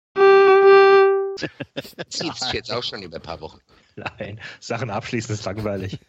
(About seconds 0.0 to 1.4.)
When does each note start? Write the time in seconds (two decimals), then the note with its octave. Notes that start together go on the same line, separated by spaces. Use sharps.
0.18 G4
0.64 G4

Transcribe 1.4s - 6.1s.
Das zieht sich jetzt auch schon über ein paar Wochen. Nein, Sachen abschließen ist langweilig.